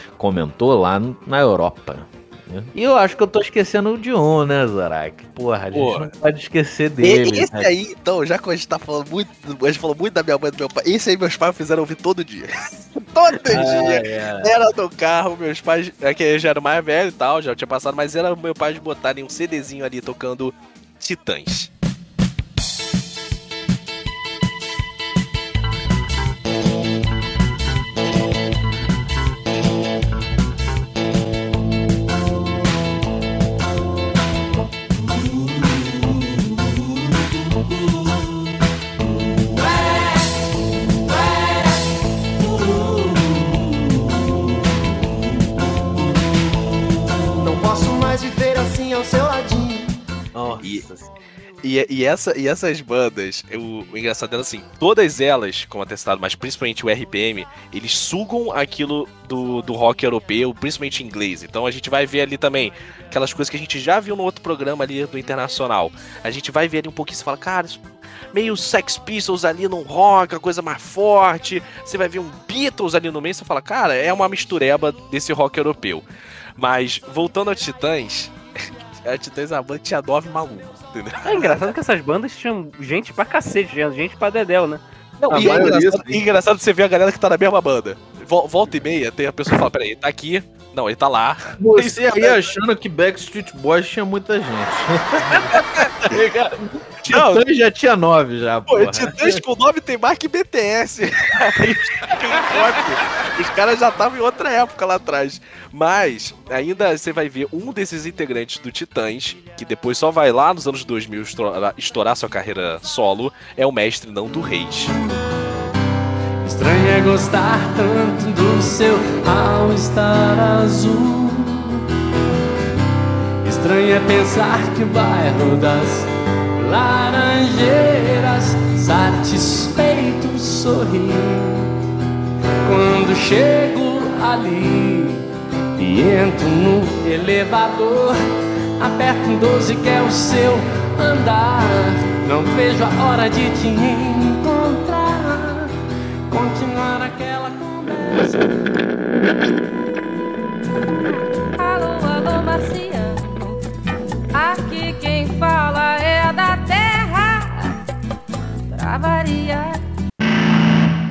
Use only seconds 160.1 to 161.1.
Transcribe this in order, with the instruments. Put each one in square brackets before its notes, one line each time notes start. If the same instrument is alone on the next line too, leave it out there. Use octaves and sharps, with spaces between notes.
[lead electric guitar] E2 A3